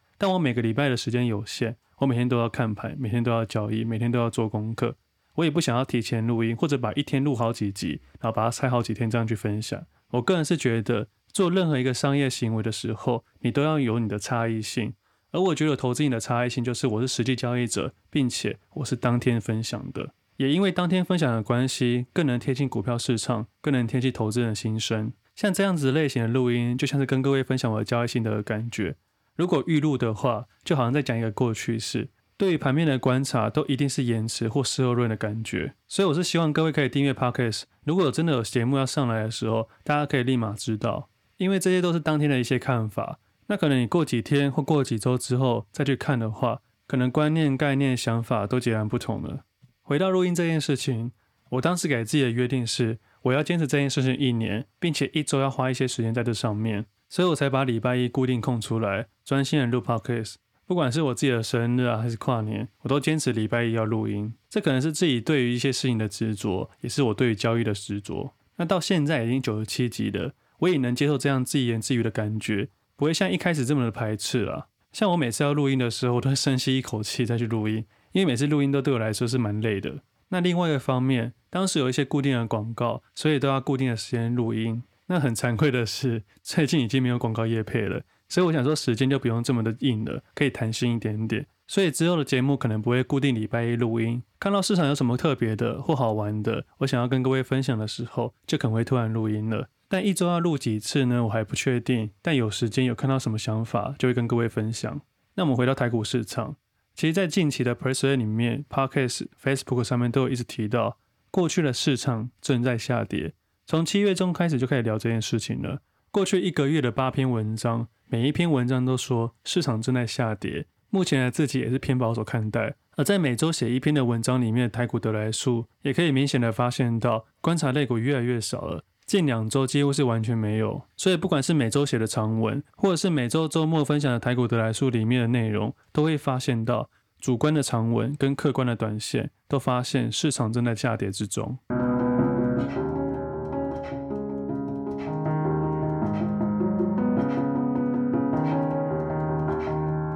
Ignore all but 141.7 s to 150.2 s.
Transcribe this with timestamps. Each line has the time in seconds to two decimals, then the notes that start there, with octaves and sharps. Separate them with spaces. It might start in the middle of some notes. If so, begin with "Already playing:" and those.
Already playing: C#2 B2
141.79 B3
141.99 B3
142.19 C#2
142.38 B2
142.56 C#3
142.76 D#2
142.95 C#4
143.14 C#4
143.33 D#2
143.52 C#4
143.71 C#4
143.91 C#3
144.10 G#3
144.29 C#4
144.49 C#3
144.68 C#3
144.86 G#3
145.07 D#3
145.25 D#3
145.45 D#2
145.63 D#4
145.82 D#3
146.02 G#2
146.21 G#2
146.41 G#2
146.60 F#3
146.79 F#3
146.98 B3
147.17 C#3
147.37 C#3
147.55 B3
147.75 B3
147.94 B3
148.13 C#3
148.33 D#3
148.51 C#4
148.71 C#4
148.90 D#2
149.10 D#3
149.29 D#2
149.48 D#2
149.67 D#3
149.86 D#3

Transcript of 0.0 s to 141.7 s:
但我每个礼拜的时间有限，我每天都要看盘，每天都要交易，每天都要做功课。我也不想要提前录音，或者把一天录好几集，然后把它拆好几天这样去分享。我个人是觉得。做任何一个商业行为的时候，你都要有你的差异性，而我觉得投资瘾的差异性就是我是实际交易者，并且我是当天分享的。也因为当天分享的关系，更能贴近股票市场，更能贴近投资人的心声。像这样子类型的录音，就像是跟各位分享我的交易心得的感觉。如果预录的话，就好像在讲一个过去式。对于盘面的观察，都一定是延迟或事后论的感觉。所以我是希望各位可以订阅 Podcast，如果真的有节目要上来的时候，大家可以立马知道，因为这些都是当天的一些看法。那可能你过几天或过几周之后再去看的话，可能观念、概念、想法都截然不同了。回到录音这件事情，我当时给自己的约定是，我要坚持这件事情一年，并且一周要花一些时间在这上面。所以我才把礼拜一固定空出来，专心的录 podcast。不管是我自己的生日啊，还是跨年，我都坚持礼拜一要录音。这可能是自己对于一些事情的执着，也是我对于交易的执着。那到现在已经九十七集了，我也能接受这样自言自语的感觉，不会像一开始这么的排斥了。像我每次要录音的时候，都会深吸一口气再去录音，因为每次录音都对我来说是蛮累的。那另外一个方面，当时有一些固定的广告，所以都要固定的时间录音。那很惭愧的是，最近已经没有广告业配了，所以我想说时间就不用这么的硬了，可以弹性一点点。所以之后的节目可能不会固定礼拜一录音，看到市场有什么特别的或好玩的，我想要跟各位分享的时候，就可能会突然录音了。但一周要录几次呢？我还不确定。但有时间有看到什么想法，就会跟各位分享。那我们回到台股市场，其实，在近期的 Press 里面、Podcast、Facebook 上面都有一直提到，过去的市场正在下跌。从七月中开始就开始聊这件事情了。过去一个月的八篇文章，每一篇文章都说市场正在下跌。目前的自己也是偏保守看待。而在每周写一篇的文章里面，台股得来数也可以明显的发现到，观察类股越来越少了。近两周几乎是完全没有。所以不管是每周写的长文，或者是每周周末分享的台股得来书里面的内容，都会发现到主观的长文跟客观的短线，都发现市场正在下跌之中。